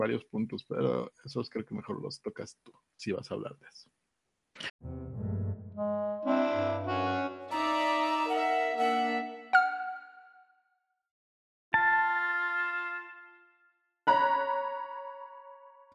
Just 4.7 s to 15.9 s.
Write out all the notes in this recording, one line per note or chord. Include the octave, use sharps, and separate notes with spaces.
E2 C3
A#1 G2 G#3 A3
G#3
C4 D4 E4
G2
C#4 F#4
D#4 D5 E5 A#5
A#4 E5 F#5
A#3 D4 E5 F#5
F#5 F6
F4 A5
C#5 A#5 B5 F#6